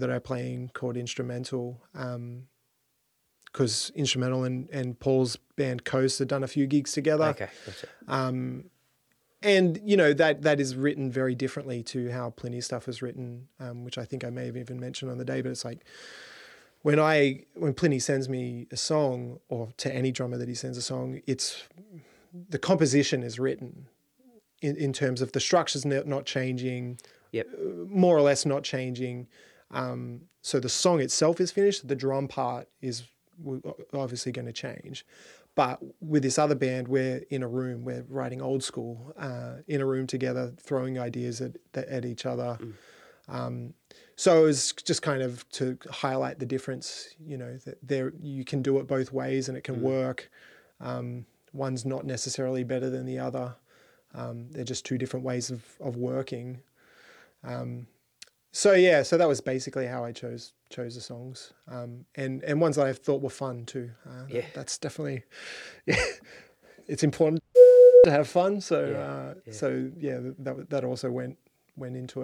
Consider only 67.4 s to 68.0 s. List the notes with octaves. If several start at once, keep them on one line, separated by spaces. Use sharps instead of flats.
B4